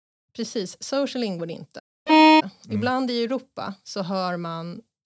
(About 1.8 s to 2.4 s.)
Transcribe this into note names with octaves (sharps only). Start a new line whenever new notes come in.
D#4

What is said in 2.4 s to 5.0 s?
Mm. Ibland i Europa så hör man